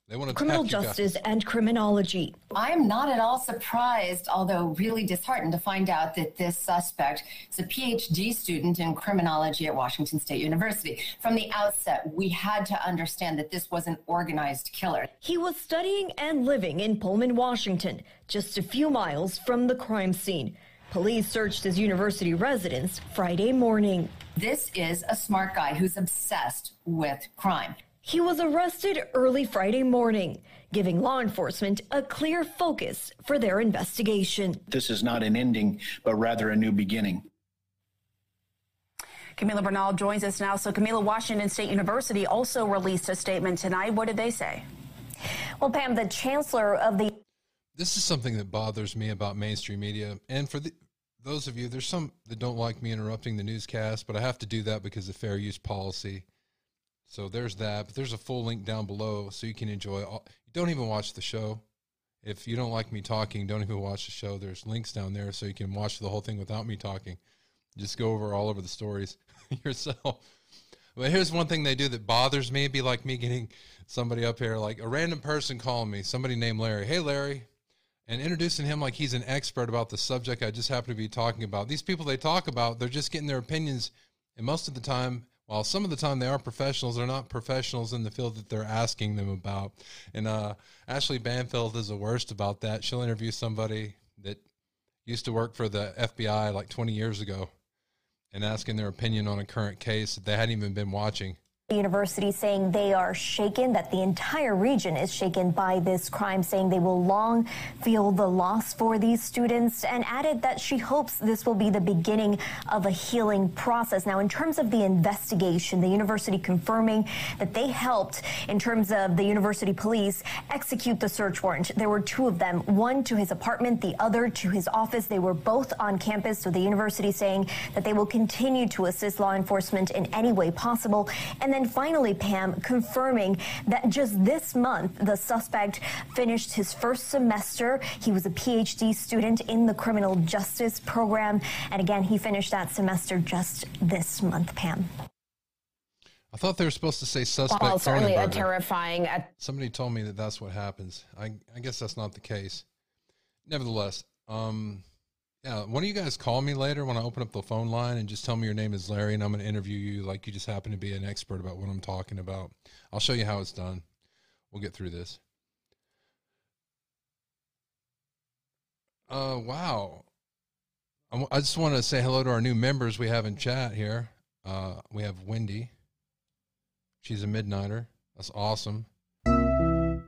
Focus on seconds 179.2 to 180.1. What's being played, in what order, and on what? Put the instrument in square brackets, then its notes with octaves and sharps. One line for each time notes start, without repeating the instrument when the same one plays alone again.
[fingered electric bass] C2 C4 [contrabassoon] A#2 [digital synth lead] E5
[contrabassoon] E3